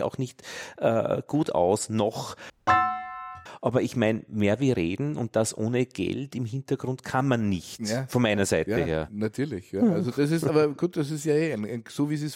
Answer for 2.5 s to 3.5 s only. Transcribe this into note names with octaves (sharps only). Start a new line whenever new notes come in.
F#5 C6 E6 A6